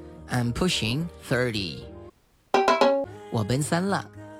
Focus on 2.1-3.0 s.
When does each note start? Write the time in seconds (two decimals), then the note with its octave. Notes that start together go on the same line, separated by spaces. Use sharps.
2.54 G4
2.68 E4
2.81 C#4